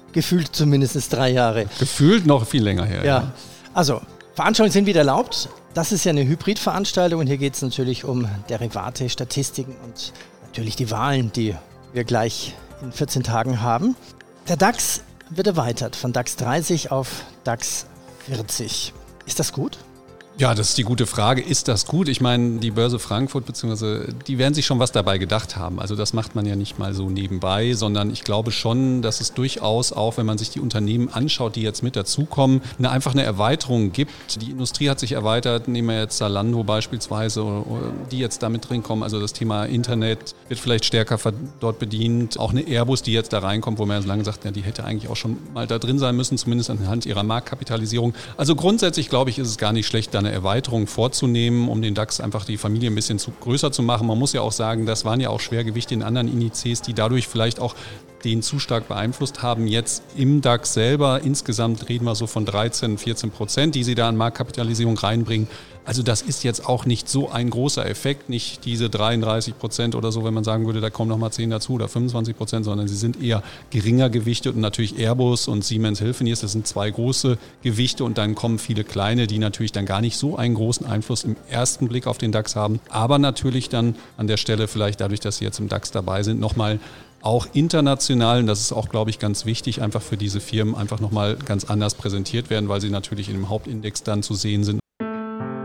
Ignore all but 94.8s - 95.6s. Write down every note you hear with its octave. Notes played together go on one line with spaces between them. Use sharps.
A3
C3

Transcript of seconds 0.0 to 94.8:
Gefühlt zumindest drei Jahre. Gefühlt noch viel länger her. Ja. ja. Also, Veranstaltungen sind wieder erlaubt. Das ist ja eine Hybridveranstaltung und hier geht es natürlich um Derivate, Statistiken und natürlich die Wahlen, die wir gleich in 14 Tagen haben. Der DAX wird erweitert von DAX 30 auf DAX 40. Ist das gut? Ja, das ist die gute Frage. Ist das gut? Ich meine, die Börse Frankfurt, beziehungsweise die werden sich schon was dabei gedacht haben. Also das macht man ja nicht mal so nebenbei, sondern ich glaube schon, dass es durchaus auch, wenn man sich die Unternehmen anschaut, die jetzt mit dazukommen, eine, einfach eine Erweiterung gibt. Die Industrie hat sich erweitert. Nehmen wir jetzt Zalando beispielsweise, die jetzt da mit drin kommen. Also das Thema Internet wird vielleicht stärker dort bedient. Auch eine Airbus, die jetzt da reinkommt, wo man jetzt lange sagt, ja, die hätte eigentlich auch schon mal da drin sein müssen, zumindest anhand ihrer Marktkapitalisierung. Also grundsätzlich, glaube ich, ist es gar nicht schlecht, da eine Erweiterung vorzunehmen, um den DAX einfach die Familie ein bisschen zu, größer zu machen. Man muss ja auch sagen, das waren ja auch Schwergewichte in anderen Indizes, die dadurch vielleicht auch den zu stark beeinflusst haben. Jetzt im DAX selber, insgesamt reden wir so von 13, 14 Prozent, die sie da an Marktkapitalisierung reinbringen. Also das ist jetzt auch nicht so ein großer Effekt, nicht diese 33 Prozent oder so, wenn man sagen würde, da kommen nochmal 10 dazu oder 25 Prozent, sondern sie sind eher geringer gewichtet und natürlich Airbus und Siemens Healthineers, das sind zwei große Gewichte und dann kommen viele kleine, die natürlich dann gar nicht so einen großen Einfluss im ersten Blick auf den DAX haben, aber natürlich dann an der Stelle vielleicht dadurch, dass sie jetzt im DAX dabei sind, nochmal auch international, und das ist auch, glaube ich, ganz wichtig, einfach für diese Firmen einfach nochmal ganz anders präsentiert werden, weil sie natürlich in dem Hauptindex dann zu sehen sind